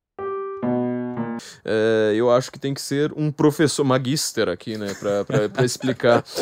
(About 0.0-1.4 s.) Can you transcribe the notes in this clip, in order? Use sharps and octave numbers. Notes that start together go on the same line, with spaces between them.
G4
B2
A#2